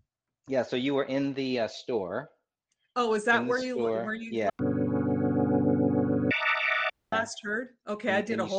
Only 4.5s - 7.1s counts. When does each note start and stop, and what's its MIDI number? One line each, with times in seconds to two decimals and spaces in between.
4.59 6.31 43
4.59 6.31 47
4.59 6.31 50
4.59 6.31 59
4.59 6.31 61
6.31 6.89 75
6.31 6.89 76
6.31 6.89 78
6.31 6.89 81
6.31 6.89 82
6.31 6.89 86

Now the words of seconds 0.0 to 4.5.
yeah. So you were in the uh, store. Oh, is that where you store, where you yeah.